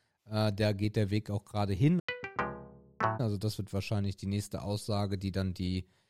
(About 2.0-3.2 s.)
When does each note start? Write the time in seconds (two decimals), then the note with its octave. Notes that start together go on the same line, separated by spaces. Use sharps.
2.08 B4
2.24 G4
2.39 C#2 C3 F3 G#3 G4
3.00 A2 F#3 A3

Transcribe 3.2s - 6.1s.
Also das wird wahrscheinlich die nächste Aussage, die dann die